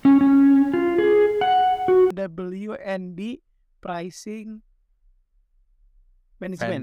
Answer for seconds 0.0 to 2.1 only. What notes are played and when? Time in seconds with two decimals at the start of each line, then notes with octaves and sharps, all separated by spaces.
0.05 C#4
0.21 C#4
0.74 F4
0.98 G#4
1.41 F#5
1.88 F#4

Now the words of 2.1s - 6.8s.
WNB Pricing Management?